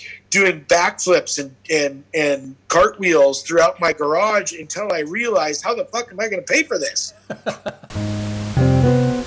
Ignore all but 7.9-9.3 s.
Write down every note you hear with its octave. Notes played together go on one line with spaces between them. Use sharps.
G#2
F2 C3 G3 C4
B3 F#4 C5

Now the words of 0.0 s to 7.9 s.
doing backflips and and and cartwheels throughout my garage until I realized how the fuck am I going to pay for this